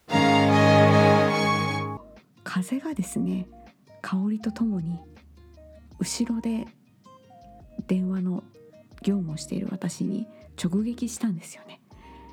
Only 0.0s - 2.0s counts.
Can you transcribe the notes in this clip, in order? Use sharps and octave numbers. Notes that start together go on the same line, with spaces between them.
G#2 D#3 G#3 C#4 F5 A#5
D#5 G#5
D#5 G#5
G#5 C#6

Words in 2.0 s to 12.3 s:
風がですね香りとともに後ろで電話の業務をしている私に直撃したんですよね。